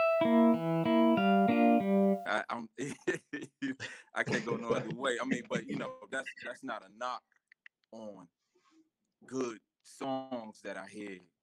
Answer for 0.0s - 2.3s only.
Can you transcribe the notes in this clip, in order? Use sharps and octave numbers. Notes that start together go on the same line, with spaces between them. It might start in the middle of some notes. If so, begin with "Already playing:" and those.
Already playing: E5
A#3 E4
E3
A#3 E4
G3 F5
A#3 D4 F4
G3